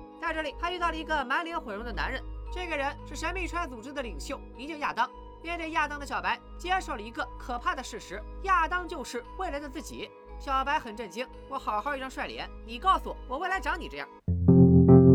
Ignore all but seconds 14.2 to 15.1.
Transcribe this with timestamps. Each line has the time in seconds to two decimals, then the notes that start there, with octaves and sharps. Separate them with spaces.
14.28 F2
14.48 C3 F3 C4 G4
14.68 F2
14.88 C3 F3 C4 G4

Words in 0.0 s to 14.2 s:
在这里，他遇到了一个满脸毁容的男人，这个人是神秘穿组织的领袖，名叫亚当。面对亚当的小白，接受了一个可怕的事实：亚当就是未来的自己。小白很震惊，我好好一张帅脸，你告诉我，我未来长你这样？